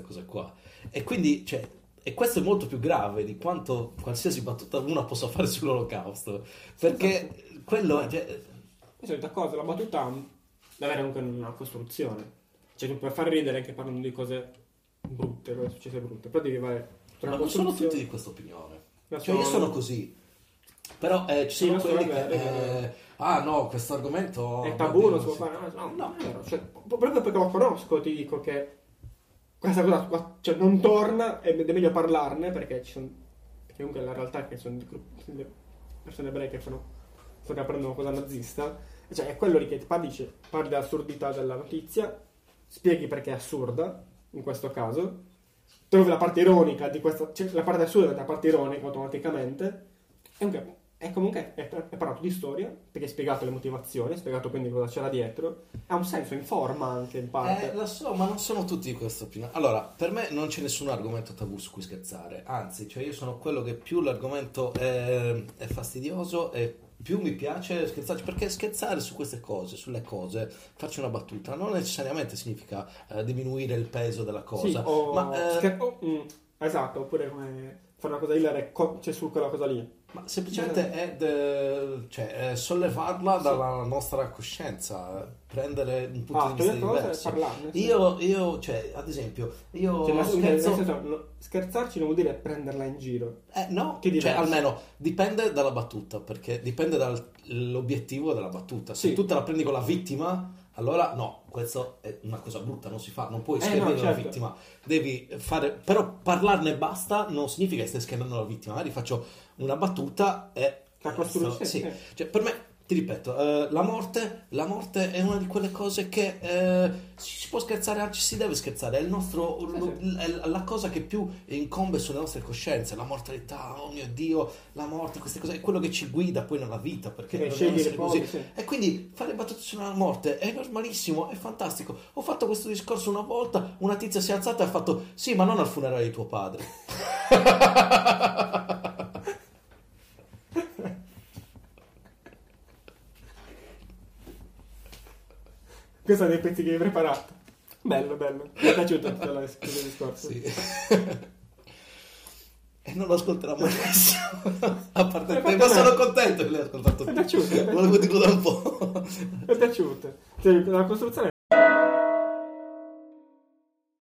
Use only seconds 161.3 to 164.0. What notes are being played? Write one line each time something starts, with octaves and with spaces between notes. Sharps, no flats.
C#4 D#4 B4 E5